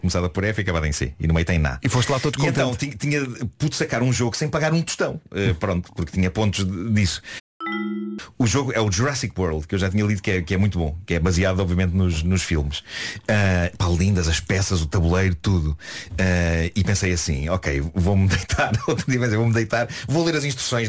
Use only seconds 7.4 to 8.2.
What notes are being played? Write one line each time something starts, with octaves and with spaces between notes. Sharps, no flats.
E4
G#3
F4